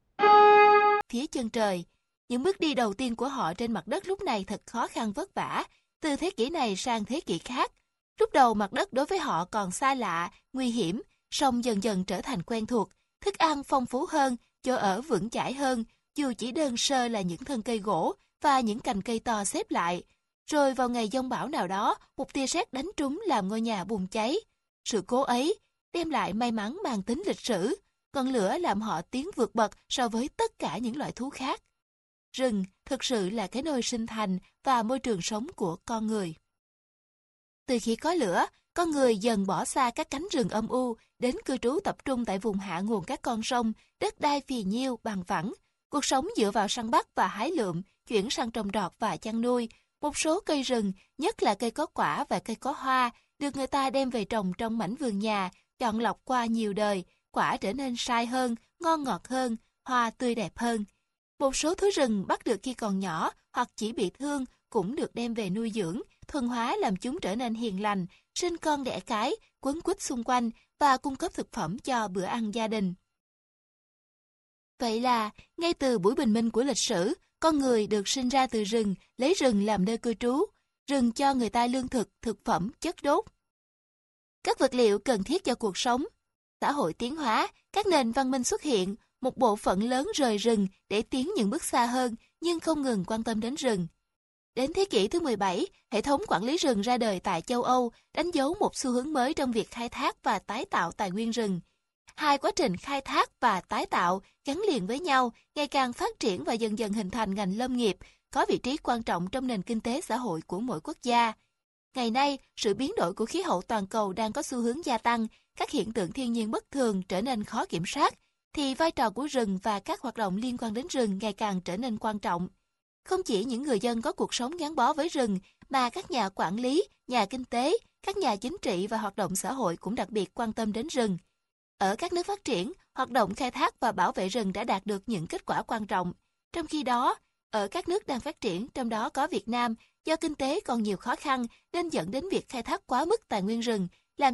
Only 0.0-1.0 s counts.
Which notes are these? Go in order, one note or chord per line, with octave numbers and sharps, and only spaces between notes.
G#4